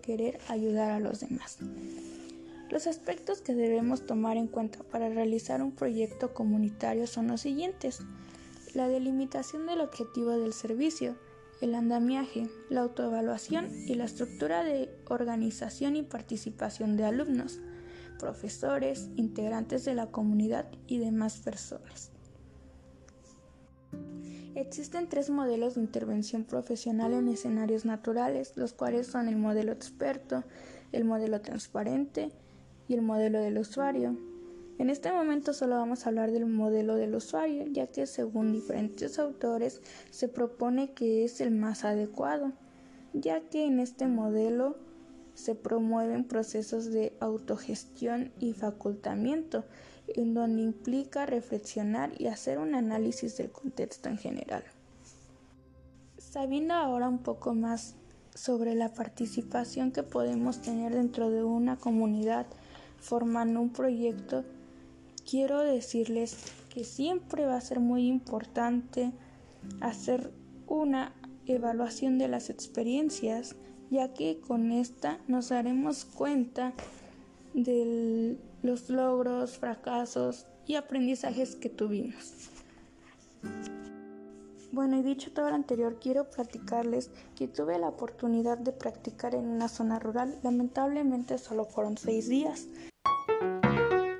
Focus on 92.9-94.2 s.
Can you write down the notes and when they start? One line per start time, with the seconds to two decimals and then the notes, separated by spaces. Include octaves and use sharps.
93.06 C#6
93.29 A4
93.41 F#3
93.63 C#2
93.77 A#4
93.91 F#4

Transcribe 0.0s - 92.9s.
querer ayudar a los demás. Los aspectos que debemos tomar en cuenta para realizar un proyecto comunitario son los siguientes. La delimitación del objetivo del servicio, el andamiaje, la autoevaluación y la estructura de organización y participación de alumnos, profesores, integrantes de la comunidad y demás personas. Existen tres modelos de intervención profesional en escenarios naturales, los cuales son el modelo experto, el modelo transparente y el modelo del usuario. En este momento solo vamos a hablar del modelo del usuario, ya que según diferentes autores se propone que es el más adecuado, ya que en este modelo se promueven procesos de autogestión y facultamiento, en donde implica reflexionar y hacer un análisis del contexto en general. Sabiendo ahora un poco más sobre la participación que podemos tener dentro de una comunidad, formando un proyecto, quiero decirles que siempre va a ser muy importante hacer una evaluación de las experiencias, ya que con esta nos daremos cuenta de los logros, fracasos y aprendizajes que tuvimos. Bueno, y dicho todo lo anterior, quiero platicarles que tuve la oportunidad de practicar en una zona rural. Lamentablemente solo fueron seis días,